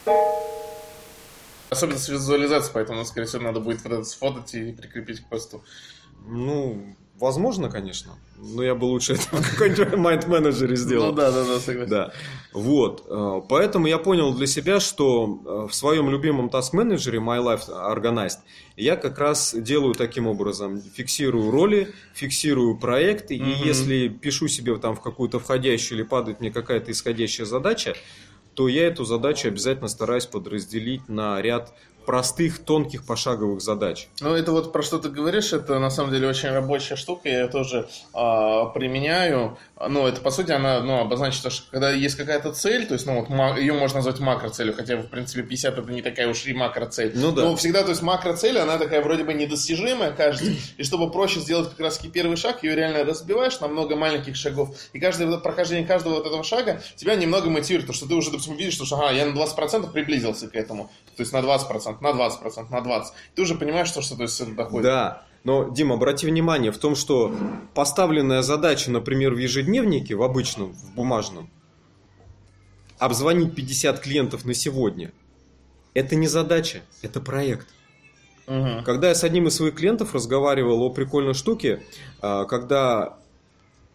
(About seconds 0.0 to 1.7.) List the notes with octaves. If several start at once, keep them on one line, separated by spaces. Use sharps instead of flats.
A4 A#4 D#5 G#5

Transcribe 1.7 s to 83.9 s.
Особенно с визуализацией, поэтому, скорее всего, надо будет вот это сфотать и прикрепить к посту. Ну, возможно, конечно, но я бы лучше это в какой-нибудь майнд-менеджере сделал. Ну да, да, да, согласен. Да. Вот. Э, Поэтому я понял для себя, что э, в своем любимом task-менеджере My Life Organized я как раз делаю таким образом. Фиксирую роли, фиксирую проекты, и Мгм. если пишу себе там в какую-то входящую или падает мне какая-то исходящая задача, то я эту задачу обязательно стараюсь подразделить на ряд простых, тонких, пошаговых задач. Ну, это вот про что ты говоришь, это на самом деле очень рабочая штука, я ее тоже а, применяю. Ну, это, по сути, она ну, обозначит, то, что когда есть какая-то цель, то есть, ну, вот ее можно назвать макроцелью, хотя, в принципе, 50 это не такая уж и макроцель. Ну да. Но всегда, то есть, макроцель, она такая вроде бы недостижимая, кажется, и чтобы проще сделать как раз первый шаг, ее реально разбиваешь на много маленьких шагов, и каждое прохождение каждого вот этого шага тебя немного мотивирует, потому что ты уже, допустим, видишь, что, ага, я на 20% приблизился к этому, то есть, на 20%, на 20%, на 20%. Ты уже понимаешь, что, что то есть, это доходит. Да, но, Дим, обрати внимание в том, что поставленная задача, например, в ежедневнике, в обычном, в бумажном, обзвонить 50 клиентов на сегодня, это не задача, это проект. Мгм. Когда я с одним из своих клиентов разговаривал о прикольной штуке, а, когда